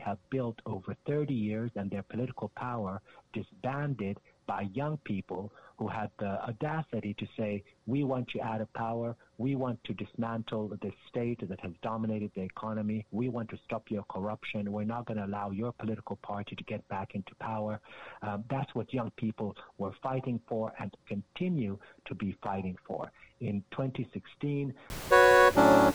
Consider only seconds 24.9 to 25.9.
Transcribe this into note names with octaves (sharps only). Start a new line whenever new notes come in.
F#4 B4 C#5
A2 F#3 C#4 D4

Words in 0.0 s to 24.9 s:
have built over 30 years and their political power disbanded by young people who had the audacity to say, we want you out of power. We want to dismantle the state that has dominated the economy. We want to stop your corruption. We're not going to allow your political party to get back into power. Um, that's what young people were fighting for and continue to be fighting for. In 2016,